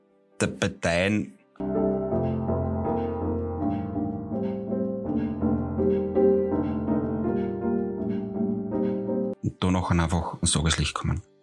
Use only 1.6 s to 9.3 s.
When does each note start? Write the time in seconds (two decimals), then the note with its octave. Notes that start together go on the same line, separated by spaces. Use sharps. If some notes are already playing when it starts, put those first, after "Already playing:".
Already playing: C2 C3 G3 D4
1.74 C2 C3 G3 D4 A4
2.11 F1 F2 C3 F3 A3
2.48 F1 F2 C3 F3 A3
2.84 F2 D#3 A#3
3.21 F2 D#3 A#3
3.57 A1 G2 D#3
3.95 A1 G2 D#3
4.31 A2 G3 C4
4.67 A2 G3 C4
5.04 F1 D#2 D3 A3
5.41 F1 D#2 D3 A3
5.77 D#2 D#3 G3 C4 G4
6.14 D#2 D#3 G3 C4 G4
6.51 F1 D#2 D3 A3 D#4
6.87 F1 D#2 D3 A3 D#4
7.24 A#2 G3 A#3 F4
7.61 A#2 G3 A#3 F4
7.97 A#1 A2 G3
8.34 A#1 A2 G3
8.71 A#2 G3 C4 D#4
9.07 A#2 G3 C4 D#4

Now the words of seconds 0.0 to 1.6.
der Parteien